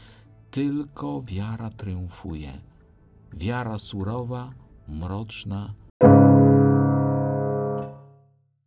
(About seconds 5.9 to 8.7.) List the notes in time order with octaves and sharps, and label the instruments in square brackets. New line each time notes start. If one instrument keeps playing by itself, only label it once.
[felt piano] G#2 C#3 B4